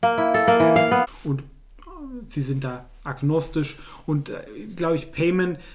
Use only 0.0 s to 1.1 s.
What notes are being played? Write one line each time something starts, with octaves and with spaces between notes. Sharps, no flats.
A#3
E4
A4
A#3
E3
F5
B3